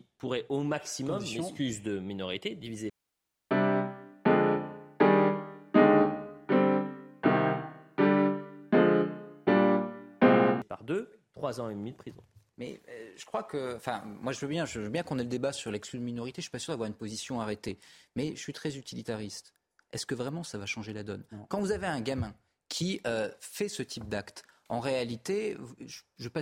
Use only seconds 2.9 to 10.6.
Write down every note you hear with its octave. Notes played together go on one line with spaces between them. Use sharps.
C3 G3 D4
F2 D3 G#3 D4
D#3 G3 D4 G#4
D#2 D3 G#3 D#4
D3 G3 C4
C2 C3 D#3
D3 G3 D4 G4
D3 F3 G#3
A#2 G3 D4
C2 A#2 G#3 C4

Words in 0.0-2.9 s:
pourrait au maximum, excuse de minorité, divisé